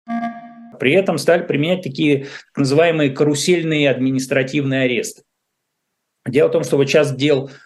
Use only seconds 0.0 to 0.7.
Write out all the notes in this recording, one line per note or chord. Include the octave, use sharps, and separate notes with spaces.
A#3
A#3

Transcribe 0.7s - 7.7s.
при этом стали применять такие так называемые карусельные административные аресты. Дело в том, что вот сейчас дел